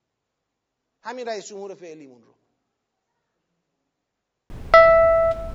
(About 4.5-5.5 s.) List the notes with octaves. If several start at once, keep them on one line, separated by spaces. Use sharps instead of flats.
E5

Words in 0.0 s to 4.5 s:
همین رئیس جمهور فعلیمون رو.